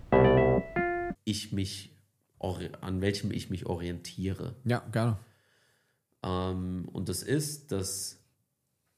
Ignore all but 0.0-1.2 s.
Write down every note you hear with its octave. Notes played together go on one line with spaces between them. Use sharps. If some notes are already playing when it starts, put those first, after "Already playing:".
C2 B2 E5
D5
E5
F4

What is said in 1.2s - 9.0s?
ich mich, an welchem ich mich orientiere. Ja, gerne. Ähm, und das ist, dass